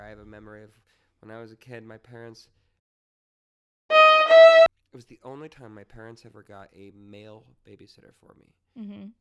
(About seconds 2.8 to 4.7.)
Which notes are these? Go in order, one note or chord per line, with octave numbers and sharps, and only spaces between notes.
D#5
E5